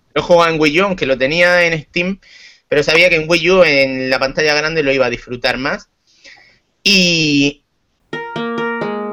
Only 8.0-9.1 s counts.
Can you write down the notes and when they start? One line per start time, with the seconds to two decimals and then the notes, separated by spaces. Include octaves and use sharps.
8.13 A#4
8.36 A#3
8.58 A#4
8.81 G#3